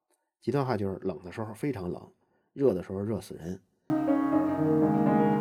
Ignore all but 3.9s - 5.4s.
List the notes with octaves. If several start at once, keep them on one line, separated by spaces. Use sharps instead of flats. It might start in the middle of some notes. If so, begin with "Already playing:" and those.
Already playing: C#2 D#4
C#3 C#4
F#2 D#4
D#4
D#3
A#3
C#2 G#3
A#3
C#3 G#3
A#4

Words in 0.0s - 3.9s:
极端化就是冷的时候非常冷，热的时候热死人。